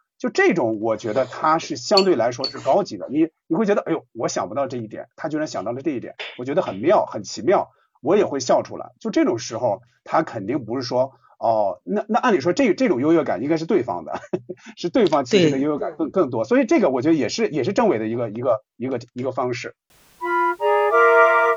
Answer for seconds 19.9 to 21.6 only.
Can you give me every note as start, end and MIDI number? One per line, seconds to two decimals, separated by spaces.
20.20 20.50 65
20.20 20.50 83
20.59 20.88 68
20.59 20.88 74
20.59 20.88 82
20.90 21.50 65
20.90 21.50 70
20.90 21.50 76
20.90 21.50 86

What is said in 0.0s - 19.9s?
就这种，我觉得它是相对来说是高级的。你你会觉得，哎呦，我想不到这一点，他居然想到了这一点，我觉得很妙，很奇妙。我也会笑出来。就这种时候，他肯定不是说哦，那那按理说这这种优越感应该是对方的，是对方其实的优越感更更多。所以这个我觉得也是也是政委的一个一个一个一个方式。